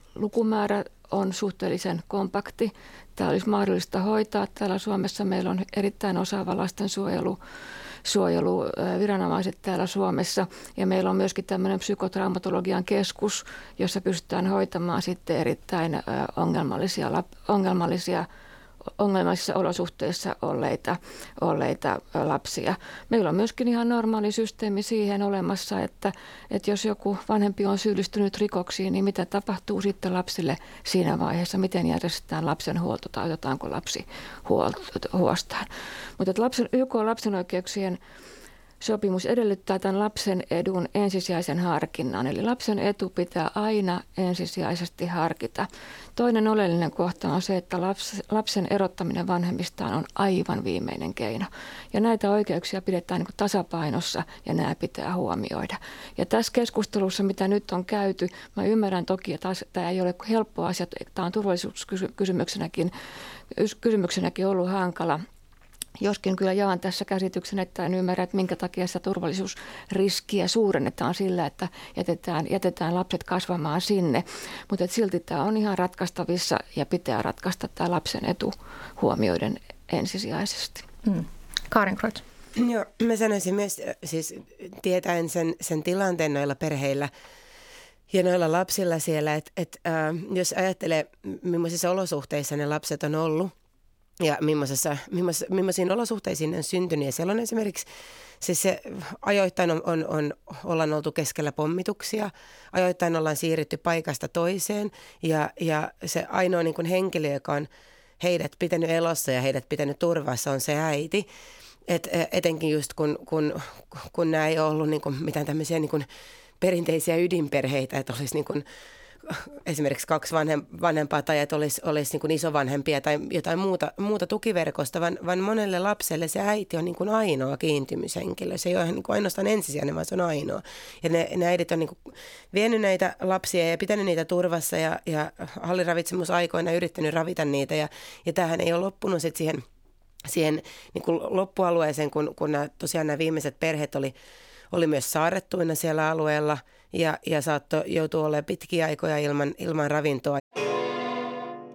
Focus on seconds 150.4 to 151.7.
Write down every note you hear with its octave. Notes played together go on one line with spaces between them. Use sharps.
B2 D3 G#3 B3 F4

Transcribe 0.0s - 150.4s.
lukumäärä on suhteellisen kompakti. Tämä olisi mahdollista hoitaa. Täällä Suomessa meillä on erittäin osaava lastensuojelu suojeluviranomaiset täällä Suomessa. Ja meillä on myöskin tämmöinen psykotraumatologian keskus, jossa pystytään hoitamaan sitten erittäin ongelmallisia, ongelmallisia ongelmallisissa olosuhteissa olleita, olleita lapsia. Meillä on myöskin ihan normaali systeemi siihen olemassa, että, että jos joku vanhempi on syyllistynyt rikoksiin, niin mitä tapahtuu sitten lapsille siinä vaiheessa, miten järjestetään lapsen huolto tai otetaanko lapsi huostaan. Mutta lapsen, YK lapsen oikeuksien sopimus edellyttää tämän lapsen edun ensisijaisen harkinnan. Eli lapsen etu pitää aina ensisijaisesti harkita. Toinen oleellinen kohta on se, että lapsen erottaminen vanhemmistaan on aivan viimeinen keino. Ja näitä oikeuksia pidetään niin tasapainossa ja nämä pitää huomioida. Ja tässä keskustelussa, mitä nyt on käyty, mä ymmärrän toki, että tämä ei ole helppo asia. Tämä on turvallisuuskysymyksenäkin kysymyksenäkin ollut hankala– Joskin kyllä jaan tässä käsityksen, että en ymmärrä, että minkä takia sitä turvallisuusriskiä suurennetaan sillä, että jätetään, jätetään lapset kasvamaan sinne. Mutta silti tämä on ihan ratkaistavissa ja pitää ratkaista tämä lapsen etu huomioiden ensisijaisesti. Mm. Karin Kreutz. Joo, mä sanoisin myös, siis tietäen sen, sen tilanteen noilla perheillä ja noilla lapsilla siellä, että, että äh, jos ajattelee, millaisissa olosuhteissa ne lapset on ollut, ja millaisissa, millaisissa, millaisiin olosuhteisiin ne on syntynyt. Ja siellä on esimerkiksi siis se ajoittain on, on, on, ollaan oltu keskellä pommituksia, ajoittain ollaan siirrytty paikasta toiseen ja, ja se ainoa niin kuin henkilö, joka on heidät pitänyt elossa ja heidät pitänyt turvassa on se äiti. Et, etenkin just kun, kun, kun nämä ei ole ollut niin kuin mitään tämmöisiä niin kuin perinteisiä ydinperheitä, että olisi niin kuin esimerkiksi kaksi vanhem, vanhempaa tai että olisi, olisi niin kuin isovanhempia tai jotain muuta, muuta tukiverkosta, vaan, vaan monelle lapselle se äiti on niin kuin ainoa kiintymyshenkilö. Se ei ole niin kuin ainoastaan ensisijainen, vaan se on ainoa. Ja ne, ne äidit on niin kuin vienyt näitä lapsia ja pitänyt niitä turvassa ja, ja halliravitsemusaikoina yrittänyt ravita niitä. Ja, ja tämähän ei ole loppunut sitten siihen, siihen niin kuin loppualueeseen, kun, kun nämä, tosiaan nämä viimeiset perheet oli, oli myös saarettuina siellä alueella– ja, ja saattoi joutua olemaan pitkiä aikoja ilman, ilman ravintoa.